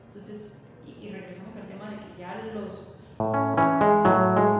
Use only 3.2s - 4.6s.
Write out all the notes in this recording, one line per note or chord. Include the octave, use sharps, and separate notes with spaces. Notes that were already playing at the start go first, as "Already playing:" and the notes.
Already playing: A2
C#4
E3 C#4
G#3
A2 F#3
G#3